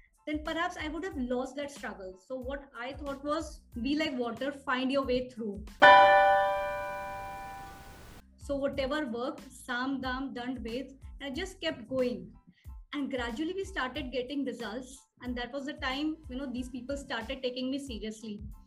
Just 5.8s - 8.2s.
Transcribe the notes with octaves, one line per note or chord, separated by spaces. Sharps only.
D5 G5 B5 F#6 A6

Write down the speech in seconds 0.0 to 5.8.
then perhaps i would have lost that struggle so what i thought was be like water find your way through